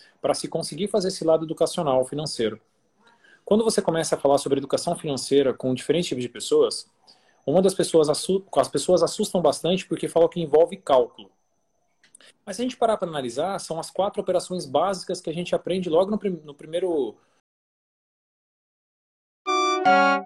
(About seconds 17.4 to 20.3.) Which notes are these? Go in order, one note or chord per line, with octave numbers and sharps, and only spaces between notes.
D#4 F4 F#4 D6
G3 C#4 F#5 F6